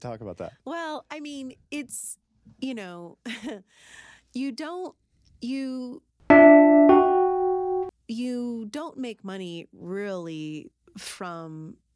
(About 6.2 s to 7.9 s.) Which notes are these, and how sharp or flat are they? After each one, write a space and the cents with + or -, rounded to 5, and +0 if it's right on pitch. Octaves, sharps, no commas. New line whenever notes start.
D4 +0 F4 +0 E5 +0
F#4 +0 G5 +0